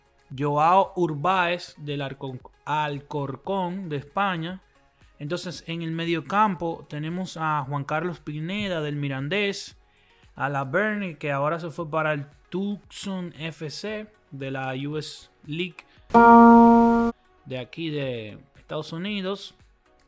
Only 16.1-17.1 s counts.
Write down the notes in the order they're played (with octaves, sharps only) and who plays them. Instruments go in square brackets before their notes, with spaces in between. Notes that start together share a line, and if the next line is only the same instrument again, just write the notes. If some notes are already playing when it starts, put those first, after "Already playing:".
[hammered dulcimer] A#3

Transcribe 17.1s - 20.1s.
de aquí de Estados Unidos.